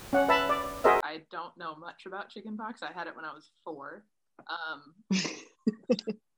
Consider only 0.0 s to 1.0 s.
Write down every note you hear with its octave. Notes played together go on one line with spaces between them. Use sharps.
C#4 F#5
B4 E5 A5 B5
D5
F#4 G#4 A#4 C5 D#5 E5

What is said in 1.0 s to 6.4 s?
I don't know much about chickenpox. I had it when I was four, um,